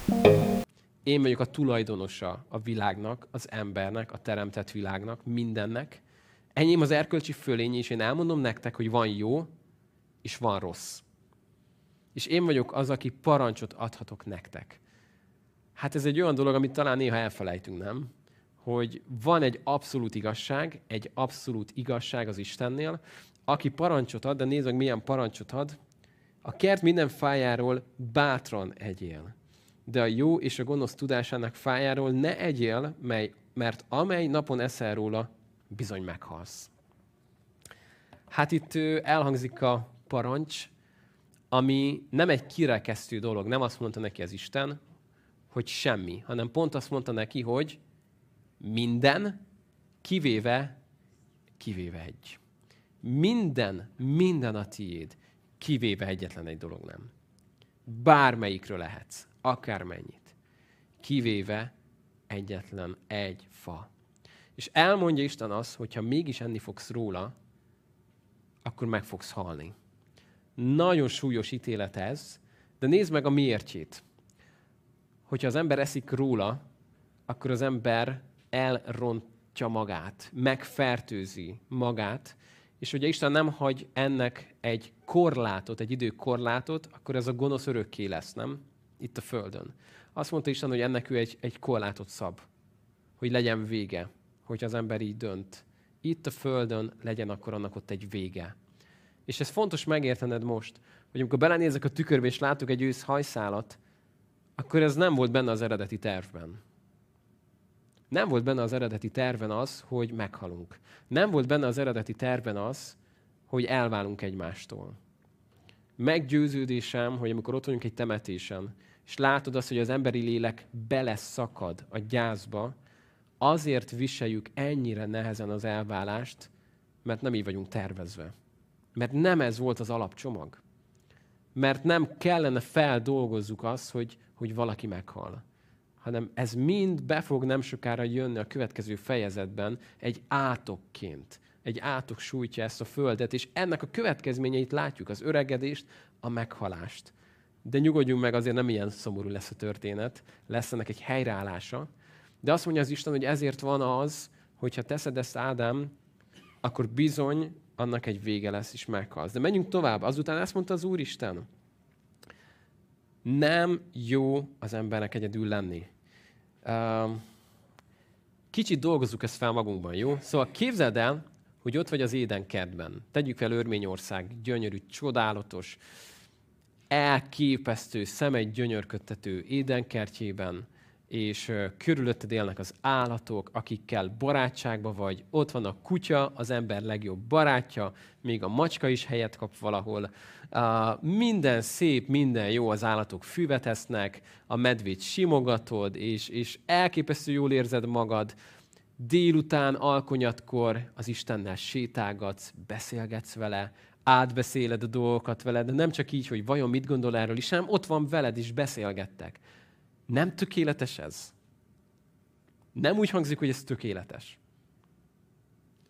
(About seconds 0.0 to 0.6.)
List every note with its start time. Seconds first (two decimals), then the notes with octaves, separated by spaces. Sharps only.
0.08 G3 A#3
0.24 G#2 D#3
0.41 G3 A#3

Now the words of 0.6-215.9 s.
én vagyok a tulajdonosa a világnak, az embernek, a teremtett világnak, mindennek. Enyém az erkölcsi fölény, és én elmondom nektek, hogy van jó, és van rossz. És én vagyok az, aki parancsot adhatok nektek. Hát ez egy olyan dolog, amit talán néha elfelejtünk, nem? Hogy van egy abszolút igazság, egy abszolút igazság az Istennél, aki parancsot ad, de meg, milyen parancsot ad. A kert minden fájáról bátran egyél. De a jó és a gonosz tudásának fájáról ne egyél, mely, mert amely napon eszel róla, bizony meghalsz. Hát itt elhangzik a parancs, ami nem egy kirekesztő dolog. Nem azt mondta neki az Isten, hogy semmi, hanem pont azt mondta neki, hogy minden, kivéve, kivéve egy. Minden, minden a tiéd, kivéve egyetlen egy dolog nem. Bármelyikről lehetsz, akármennyit. Kivéve egyetlen egy fa. És elmondja Isten azt, hogy ha mégis enni fogsz róla, akkor meg fogsz halni. Nagyon súlyos ítélet ez, de nézd meg a miértjét. Hogyha az ember eszik róla, akkor az ember elrontja magát, megfertőzi magát, és hogyha Isten nem hagy ennek egy korlátot, egy időkorlátot, akkor ez a gonosz örökké lesz, nem? Itt a Földön. Azt mondta Isten, hogy ennek ő egy, egy korlátot szab, hogy legyen vége, hogy az ember így dönt. Itt a Földön legyen akkor annak ott egy vége. És ez fontos megértened most, hogy amikor belenézek a tükörbe, és látok egy ősz hajszálat, akkor ez nem volt benne az eredeti tervben. Nem volt benne az eredeti terven az, hogy meghalunk. Nem volt benne az eredeti terven az, hogy elválunk egymástól. Meggyőződésem, hogy amikor ott vagyunk egy temetésen, és látod azt, hogy az emberi lélek beleszakad a gyászba, azért viseljük ennyire nehezen az elválást, mert nem így vagyunk tervezve. Mert nem ez volt az alapcsomag. Mert nem kellene feldolgozzuk azt, hogy, hogy valaki meghal. Hanem ez mind be fog nem sokára jönni a következő fejezetben egy átokként. Egy átok sújtja ezt a földet, és ennek a következményeit látjuk, az öregedést, a meghalást. De nyugodjunk meg, azért nem ilyen szomorú lesz a történet, lesz ennek egy helyreállása. De azt mondja az Isten, hogy ezért van az, hogyha teszed ezt Ádám, akkor bizony annak egy vége lesz, és meghalsz. De menjünk tovább. Azután ezt mondta az Úristen. Nem jó az embernek egyedül lenni. Kicsit dolgozzuk ezt fel magunkban, jó? Szóval képzeld el, hogy ott vagy az édenkertben. Tegyük fel Örményország, gyönyörű, csodálatos, elképesztő, szemegy gyönyörködtető édenkertjében, és körülötted élnek az állatok, akikkel barátságban vagy, ott van a kutya, az ember legjobb barátja, még a macska is helyet kap valahol. Uh, minden szép, minden jó, az állatok füvet esznek, a medvét simogatod, és, és elképesztő jól érzed magad. Délután, alkonyatkor az Istennel sétálgatsz, beszélgetsz vele, átbeszéled a dolgokat veled, de nem csak így, hogy vajon mit gondol erről is, hanem ott van veled, és beszélgettek nem tökéletes ez? Nem úgy hangzik, hogy ez tökéletes.